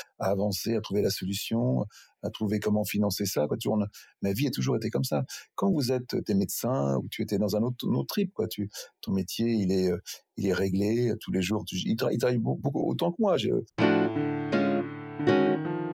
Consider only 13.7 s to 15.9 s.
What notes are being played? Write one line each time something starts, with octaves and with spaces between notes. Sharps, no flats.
A2 F3 A3 D4 F#4
D3
G#3 C#4 F4
D3
D#3 G#3 C#4 F#4
D#3
F3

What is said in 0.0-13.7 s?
à avancer à trouver la solution à trouver comment financer ça quoi. Toujours ma vie a toujours été comme ça. Quand vous êtes des médecins ou tu étais dans un autre, autre trip quoi ton métier il est il est réglé tous les jours il, travaille beaucoup autant que moi